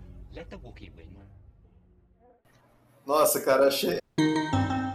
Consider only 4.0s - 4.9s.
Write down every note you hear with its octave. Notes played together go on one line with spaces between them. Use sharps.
D#3 D#4
D#4
G2 C4
C4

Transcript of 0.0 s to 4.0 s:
Let the Wookiee win. Nossa, cara, achei.